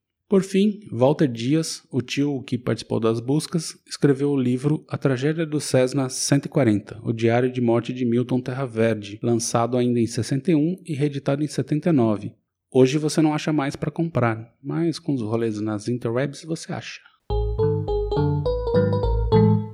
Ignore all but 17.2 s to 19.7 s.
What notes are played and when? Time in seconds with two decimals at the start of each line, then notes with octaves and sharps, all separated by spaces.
17.30 A1 G#4
17.58 G#2 D#3 A4
17.88 G#1 G#4
18.11 G#4
18.17 F#2 D3 A4
18.45 A1 B4
18.67 A#4
18.74 G#2 D#3 F#3 B4
18.93 B4
19.03 A1 A#4
19.32 A2 E3 G#3 A4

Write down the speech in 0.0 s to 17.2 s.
Por fim, Walter Dias, o tio que participou das buscas, escreveu o livro A Tragédia do Cessna 140, o diário de morte de Milton Terra Verde, lançado ainda em 61 e reeditado em 79. Hoje você não acha mais para comprar, mas com os rolês nas interwebs você acha.